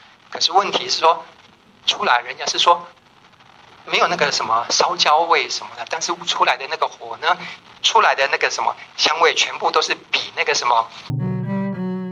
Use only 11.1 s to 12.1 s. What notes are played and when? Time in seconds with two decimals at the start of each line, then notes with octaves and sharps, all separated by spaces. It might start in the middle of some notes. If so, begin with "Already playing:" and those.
Already playing: B2 D3
11.19 F#3
11.46 G3
11.76 F#3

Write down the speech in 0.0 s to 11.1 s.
可是问题是说，出来人家是说没有那个什么烧焦味什么的，但是出来的那个火呢，出来的那个什么香味，全部都是比那个什么